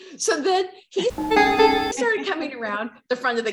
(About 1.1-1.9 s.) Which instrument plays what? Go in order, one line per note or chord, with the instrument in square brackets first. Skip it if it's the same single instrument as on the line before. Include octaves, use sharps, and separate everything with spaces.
[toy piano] D#4
[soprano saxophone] A4
[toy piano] C#4 [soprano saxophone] G#4
[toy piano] C#4 [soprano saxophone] A4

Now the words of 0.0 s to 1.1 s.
So then he